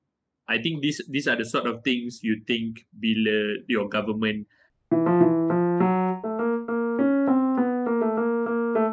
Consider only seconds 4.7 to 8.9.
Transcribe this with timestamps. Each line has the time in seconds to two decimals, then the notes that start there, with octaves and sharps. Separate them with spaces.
4.91 E3
5.06 F3
5.21 E3
5.50 F3
5.80 F#3
6.24 A3
6.39 A#3
6.68 A#3
6.99 C#4
7.28 C4
7.57 B3
7.86 A#3
8.01 A3
8.17 A#3
8.46 A#3
8.75 A3